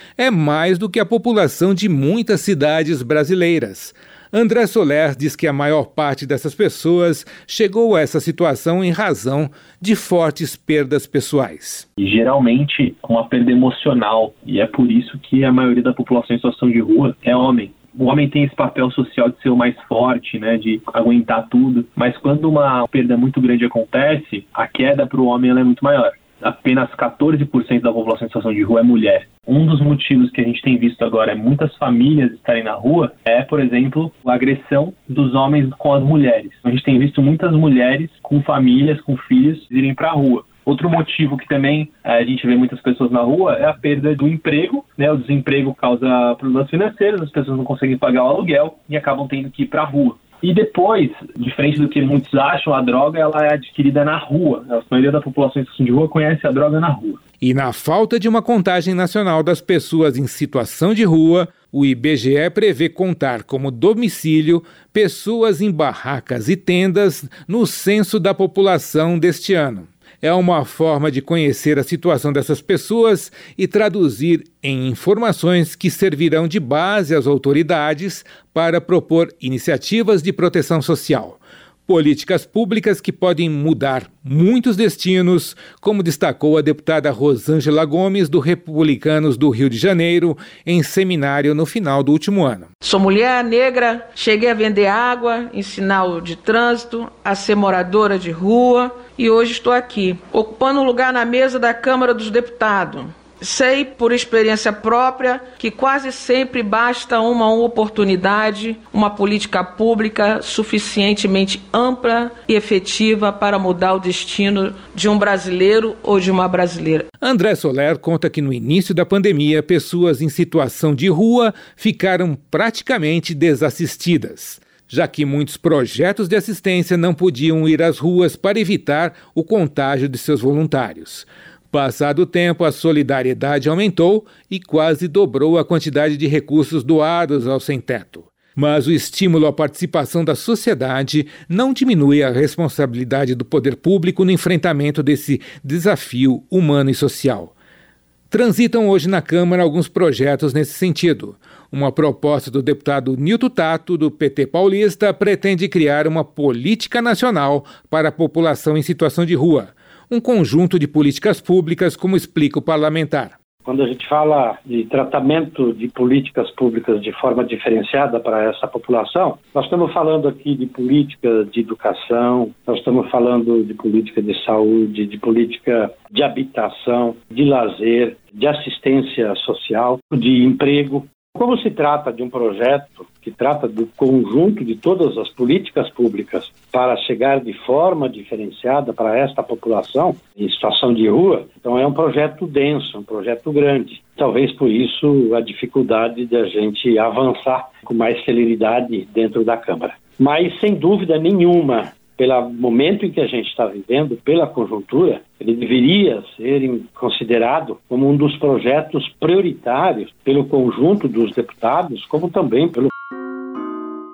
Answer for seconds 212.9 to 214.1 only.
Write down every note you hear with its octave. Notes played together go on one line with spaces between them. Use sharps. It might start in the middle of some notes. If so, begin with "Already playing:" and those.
Already playing: C#6 F6
C4 F#4
A#3 D#4 F#4 C6 D#6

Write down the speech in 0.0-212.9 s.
É mais do que a população de muitas cidades brasileiras. André Soler diz que a maior parte dessas pessoas chegou a essa situação em razão de fortes perdas pessoais. E geralmente uma perda emocional, e é por isso que a maioria da população em situação de rua é homem o homem tem esse papel social de ser o mais forte, né, de aguentar tudo, mas quando uma perda muito grande acontece, a queda para o homem é muito maior apenas 14% da população em situação de rua é mulher. Um dos motivos que a gente tem visto agora é muitas famílias estarem na rua é, por exemplo, a agressão dos homens com as mulheres. A gente tem visto muitas mulheres com famílias, com filhos, irem para a rua. Outro motivo que também eh, a gente vê muitas pessoas na rua é a perda do emprego, né? O desemprego causa problemas financeiros, as pessoas não conseguem pagar o aluguel e acabam tendo que ir para a rua. E depois, diferente do que muitos acham, a droga ela é adquirida na rua. A maioria da população de rua conhece a droga na rua. E na falta de uma contagem nacional das pessoas em situação de rua, o IBGE prevê contar como domicílio pessoas em barracas e tendas no censo da população deste ano é uma forma de conhecer a situação dessas pessoas e traduzir em informações que servirão de base às autoridades para propor iniciativas de proteção social. Políticas públicas que podem mudar muitos destinos, como destacou a deputada Rosângela Gomes, do Republicanos do Rio de Janeiro, em seminário no final do último ano. Sou mulher negra, cheguei a vender água em sinal de trânsito, a ser moradora de rua e hoje estou aqui, ocupando um lugar na mesa da Câmara dos Deputados Sei por experiência própria que quase sempre basta uma oportunidade, uma política pública suficientemente ampla e efetiva para mudar o destino de um brasileiro ou de uma brasileira. André Soler conta que no início da pandemia, pessoas em situação de rua ficaram praticamente desassistidas já que muitos projetos de assistência não podiam ir às ruas para evitar o contágio de seus voluntários. Passado o tempo, a solidariedade aumentou e quase dobrou a quantidade de recursos doados ao sem-teto. Mas o estímulo à participação da sociedade não diminui a responsabilidade do poder público no enfrentamento desse desafio humano e social. Transitam hoje na Câmara alguns projetos nesse sentido. Uma proposta do deputado Nilton Tato, do PT paulista, pretende criar uma política nacional para a população em situação de rua. Um conjunto de políticas públicas, como explica o parlamentar. Quando a gente fala de tratamento de políticas públicas de forma diferenciada para essa população, nós estamos falando aqui de política de educação, nós estamos falando de política de saúde, de política de habitação, de lazer, de assistência social, de emprego. Como se trata de um projeto que trata do conjunto de todas as políticas públicas para chegar de forma diferenciada para esta população em situação de rua, então é um projeto denso, um projeto grande. Talvez por isso a dificuldade de a gente avançar com mais celeridade dentro da Câmara. Mas, sem dúvida nenhuma, pelo momento em que a gente está vivendo, pela conjuntura, ele deveria ser considerado como um dos projetos prioritários pelo conjunto dos deputados, como também pelo